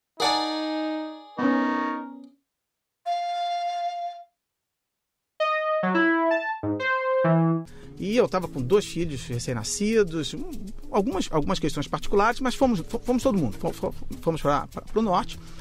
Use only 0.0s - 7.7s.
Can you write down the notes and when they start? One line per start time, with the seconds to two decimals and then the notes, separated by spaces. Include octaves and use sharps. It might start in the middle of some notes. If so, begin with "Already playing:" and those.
0.20 D#4 G#4 A#4 D5 F#5 G#5 A5
1.39 B3 C#4 D#4 A#4 C#6
3.06 F5
5.40 D#5
5.83 F#3
5.94 E4
6.31 A5
6.63 G#2
6.80 C5
7.24 E3